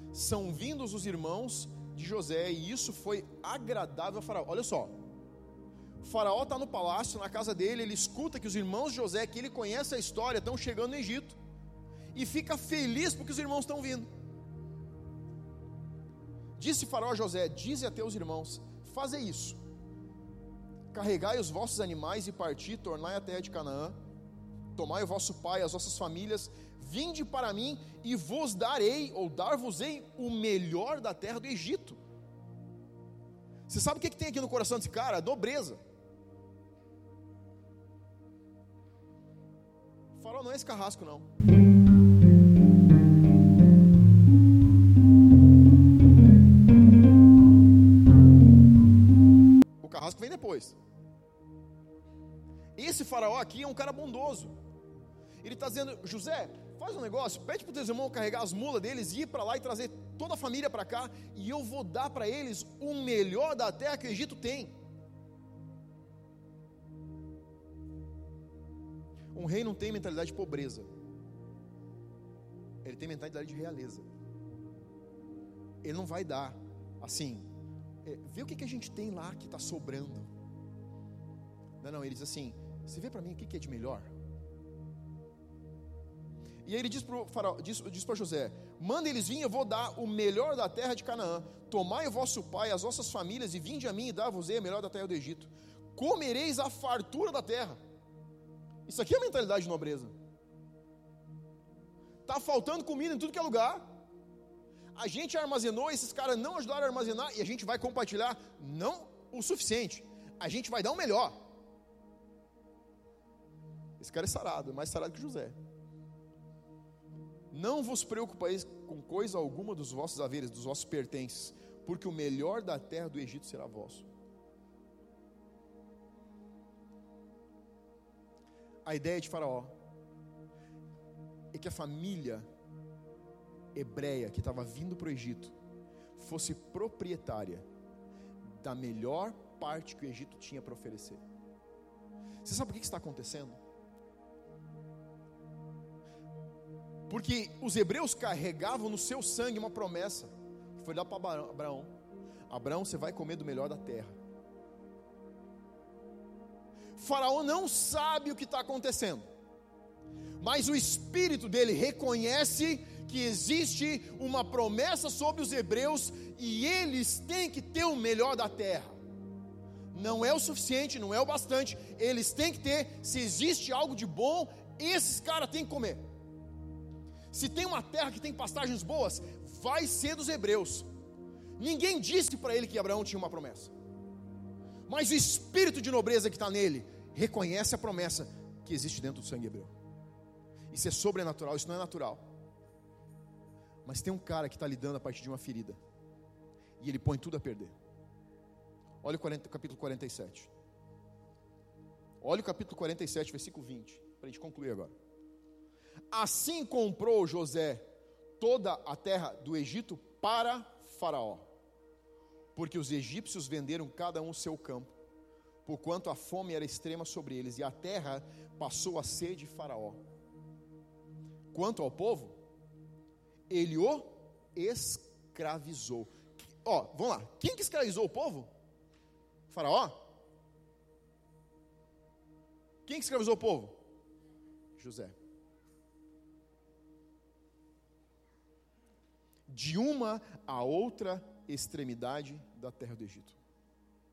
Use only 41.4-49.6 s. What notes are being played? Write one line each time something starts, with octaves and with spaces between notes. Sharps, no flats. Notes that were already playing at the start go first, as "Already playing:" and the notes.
Already playing: G#2
F3
G3
G2
F3
G2
D#3
G2
F3
G#2
C#4
G2
C4
F2 C3 C4
C#4
F2 C3 C4 C#4
A#3
G#3
G2 A#3
G#3
A#3
C4
G2
F2 C3 C4
A#3
G2
C4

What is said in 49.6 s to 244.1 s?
O carrasco vem depois. Esse faraó aqui é um cara bondoso. Ele está dizendo, José, faz um negócio, pede para os teus irmãos carregar as mulas deles e ir para lá e trazer toda a família para cá, e eu vou dar para eles o melhor da terra que o Egito tem. Um rei não tem mentalidade de pobreza, ele tem mentalidade de realeza. Ele não vai dar assim, é, vê o que, que a gente tem lá que está sobrando. Não, não, ele diz assim: você vê para mim o que, que é de melhor? E aí ele diz para diz, diz José: Manda eles virem, eu vou dar o melhor da terra de Canaã. Tomai o vosso pai, as vossas famílias, e vinde a mim e dá-vos a melhor da terra do Egito. Comereis a fartura da terra. Isso aqui é a mentalidade de nobreza. Está faltando comida em tudo que é lugar a gente armazenou, esses caras não ajudaram a armazenar e a gente vai compartilhar não o suficiente, a gente vai dar o melhor. Esse cara é sarado, mais sarado que José. Não vos preocupeis com coisa alguma dos vossos haveres, dos vossos pertences, porque o melhor da terra do Egito será vosso. A ideia de Faraó é que a família hebreia que estava vindo para o Egito fosse proprietária da melhor parte que o Egito tinha para oferecer. Você sabe o que está acontecendo? Porque os hebreus carregavam no seu sangue uma promessa, que foi dar para Abraão: Abraão, você vai comer do melhor da terra. Faraó não sabe o que está acontecendo, mas o espírito dele reconhece que existe uma promessa sobre os hebreus e eles têm que ter o melhor da terra. Não é o suficiente, não é o bastante, eles têm que ter. Se existe algo de bom, esses caras têm que comer. Se tem uma terra que tem pastagens boas, vai ser dos hebreus. Ninguém disse para ele que Abraão tinha uma promessa, mas o espírito de nobreza que está nele reconhece a promessa que existe dentro do sangue hebreu. Isso é sobrenatural, isso não é natural. Mas tem um cara que está lidando a partir de uma ferida. E ele põe tudo a perder. Olha o 40, capítulo 47. Olha o capítulo 47, versículo 20. Para a gente concluir agora. Assim comprou José toda a terra do Egito para Faraó, porque os egípcios venderam cada um seu campo, porquanto a fome era extrema sobre eles, e a terra passou a ser de Faraó. Quanto ao povo, ele o escravizou. Ó, vamos lá. Quem que escravizou o povo? faraó? Quem que escravizou o povo? José. De uma a outra extremidade da terra do Egito.